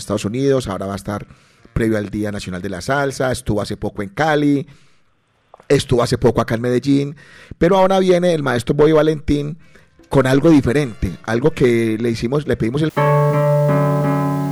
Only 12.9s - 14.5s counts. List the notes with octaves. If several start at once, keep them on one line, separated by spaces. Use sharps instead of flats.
D3 A4 C#5
D3
F#2
F#2